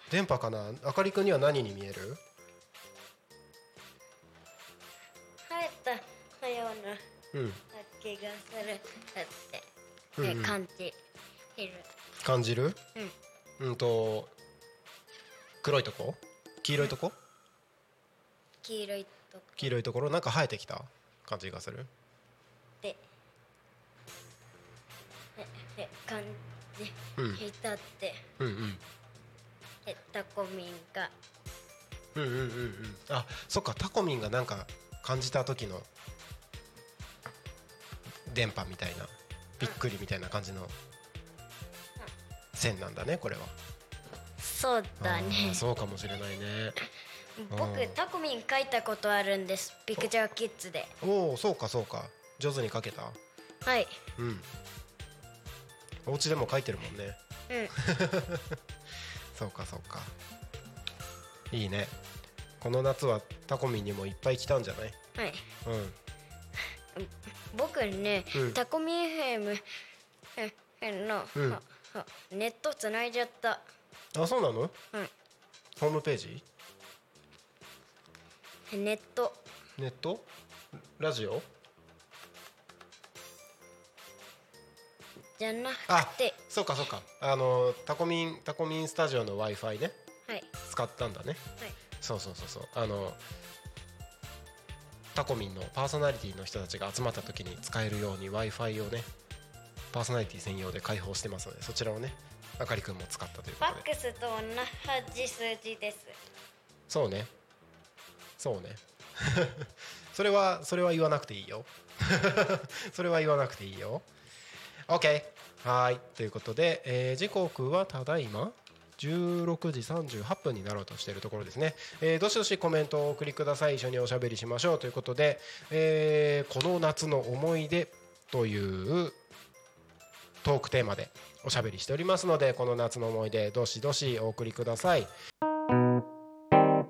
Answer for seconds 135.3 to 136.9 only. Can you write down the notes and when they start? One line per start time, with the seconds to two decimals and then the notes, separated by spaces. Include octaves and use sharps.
135.42 D#4
135.69 B2 B3
136.52 D#3 G3 C4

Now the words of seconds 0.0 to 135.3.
電波かな？あかりくんには何に見える？生えたようなうん。気がする。だって、うん感じいる。感じる？うん。うんと黒いとこ？黄色いとこ？黄色いとこ。黄色いところ？なんか生えてきた感じがする。でええ感じうん。いたって、うんうん。えタコミンが。うんうんうんうん。あそっかタコミンがなんか感じた時の電波みたいなびっくりみたいな感じの線なんだねこれは。そうだあねーそうかもしれないね。僕タコミン書いたことあるんです。ピクチャーキッズで。おおそうかそうか。上手に書けた？はい。うんお家でも書いてるもんね。うんそうかそうか。いいね。この夏はタコミンにもいっぱい来たんじゃない？はい。うん。僕ね、うん。タコミン FM ええの、うん。ネットつないじゃった。あそうなの？うんホームページ？ネット。ネット？ラジオ？じゃなあくて。そうかそうか。あのタコミンタコミンスタジオの w i f i ね。はい。使ったんだね。はい。そうそうそうそう。あの タコミンのパーソナリティの人たちが集まった時に使えるように w i f i をね パーソナリティ専用で開放してますのでそちらをねあかりくんも使ったということで。ファックスと同じ数字です。そうね。そうね。それはそれは言わなくていいよ。それは言わなくていいよ OK はい。ということで、えー時刻はただいま。16時38分になろうとしているところですね、えーどしどしコメントをお送りください。一緒におしゃべりしましょう。ということで、えーこの夏の思い出というトークテーマでおしゃべりしておりますのでこの夏の思い出どしどしお送りください、